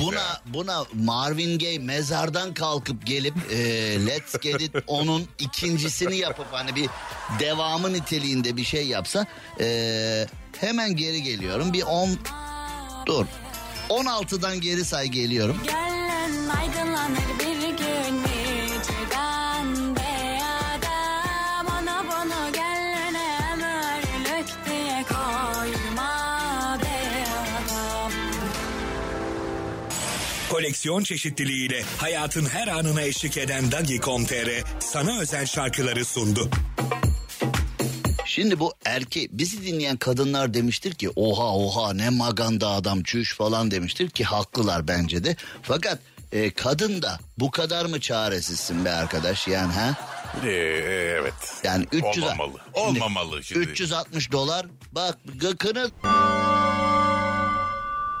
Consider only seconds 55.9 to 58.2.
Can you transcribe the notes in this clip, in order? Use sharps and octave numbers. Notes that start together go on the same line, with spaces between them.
G2 A3 D4 C#5 F#5 C6 D6 F#6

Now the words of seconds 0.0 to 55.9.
buna ya. buna Marvin Gaye mezardan kalkıp gelip e, Let's Get It onun ikincisini yapıp hani bir devamı niteliğinde bir şey yapsa e, hemen geri geliyorum. Bir 10 dur 16'dan geri say geliyorum. Gelen aydınlanır Koleksiyon çeşitliliğiyle hayatın her anına eşlik eden Dagi.com.tr sana özel şarkıları sundu. Şimdi bu erkek bizi dinleyen kadınlar demiştir ki oha oha ne maganda adam çüş falan demiştir ki haklılar bence de. Fakat e, kadın da bu kadar mı çaresizsin be arkadaş yani ha? Ee, evet. Yani 300 Olmamalı. Şimdi Olmamalı şimdi. 360 dolar. Bak gıkını